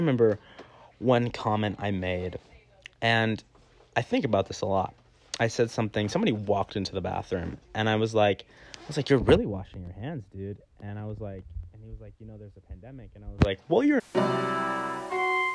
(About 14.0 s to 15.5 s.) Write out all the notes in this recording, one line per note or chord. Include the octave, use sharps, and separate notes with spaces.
C2 C3 F#3 E4 D5
F#4 C6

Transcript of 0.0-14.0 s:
remember one comment i made and i think about this a lot. I said something somebody walked into the bathroom and i was like i was like you're really washing your hands dude. And i was like and he was like, you know, there's a pandemic, and I was like, well, you're